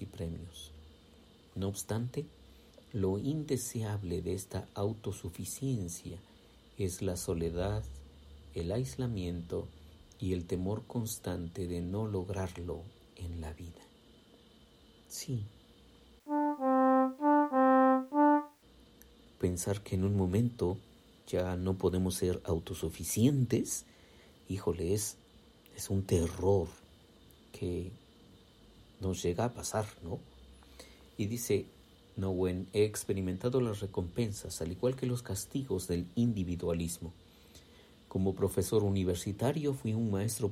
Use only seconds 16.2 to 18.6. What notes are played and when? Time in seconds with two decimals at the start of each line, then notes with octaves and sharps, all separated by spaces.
16.29 D4
16.60 C4
17.21 D4
17.53 C4
18.14 D4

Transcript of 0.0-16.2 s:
y premios. No obstante, lo indeseable de esta autosuficiencia es la soledad, el aislamiento y el temor constante de no lograrlo en la vida. Sí,